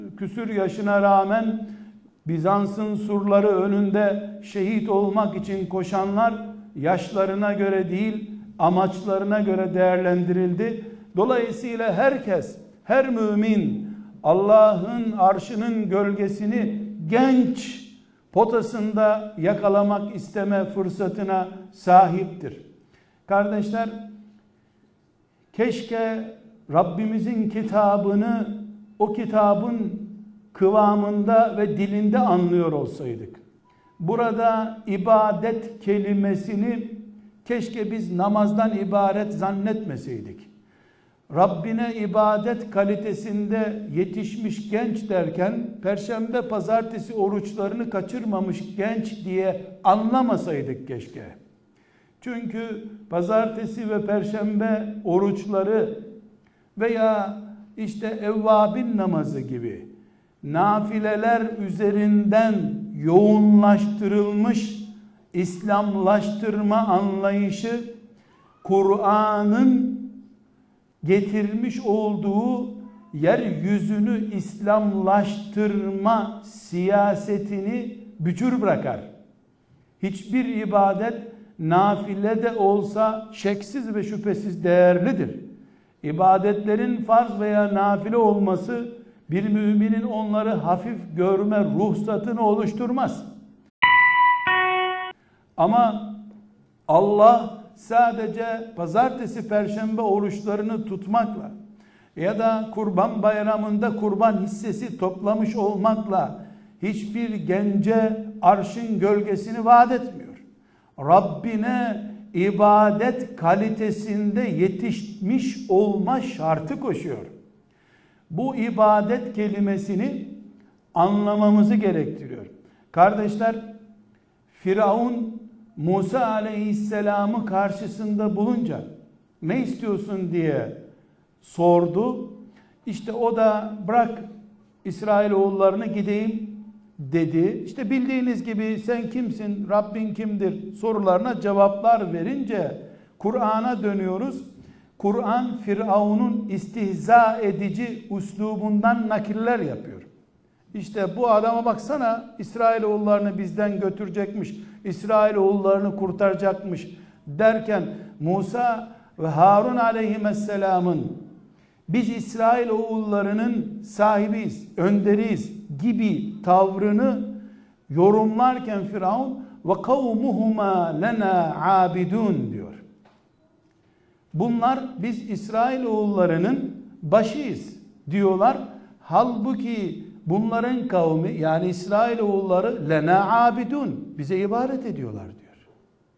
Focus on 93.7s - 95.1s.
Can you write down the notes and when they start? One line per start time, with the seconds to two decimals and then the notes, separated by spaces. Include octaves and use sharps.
93.83 B5
94.47 F#4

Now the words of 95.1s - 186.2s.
Ama Allah sadece pazartesi perşembe oruçlarını tutmakla ya da kurban bayramında kurban hissesi toplamış olmakla hiçbir gence arşın gölgesini vaat etmiyor. Rabbine ibadet kalitesinde yetişmiş olma şartı koşuyor. Bu ibadet kelimesini anlamamızı gerektiriyor. Kardeşler Firavun Musa aleyhisselamı karşısında bulunca ne istiyorsun diye sordu. İşte o da bırak İsrail oğullarını gideyim dedi. İşte bildiğiniz gibi sen kimsin, Rabbin kimdir sorularına cevaplar verince Kur'an'a dönüyoruz. Kur'an Firavun'un istihza edici üslubundan nakiller yapıyor. İşte bu adama baksana İsrail oğullarını bizden götürecekmiş. İsrail oğullarını kurtaracakmış derken Musa ve Harun aleyhisselamın biz İsrail oğullarının sahibiyiz, önderiyiz gibi tavrını yorumlarken Firavun ve kavmuhuma lena abidun diyor. Bunlar biz İsrail oğullarının başıyız diyorlar. Halbuki bunların kavmi yani İsrail oğulları lena abidun bize ibadet ediyorlar diyor.